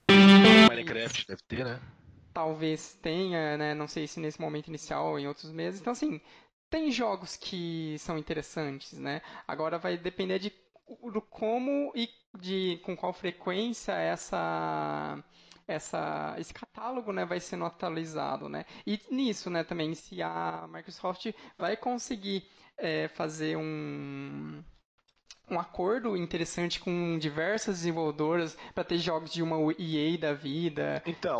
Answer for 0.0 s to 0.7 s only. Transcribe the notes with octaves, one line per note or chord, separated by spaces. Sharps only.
G3
A3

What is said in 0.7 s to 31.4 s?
Minecraft deve ter, né? Talvez tenha, né? Não sei se nesse momento inicial ou em outros meses. Então, assim, tem jogos que são interessantes, né? Agora vai depender de do como e de com qual frequência essa essa, esse catálogo né, vai sendo atualizado. Né? E nisso né, também, se a Microsoft vai conseguir é, fazer um, um acordo interessante com diversas desenvolvedoras para ter jogos de uma EA da vida, então,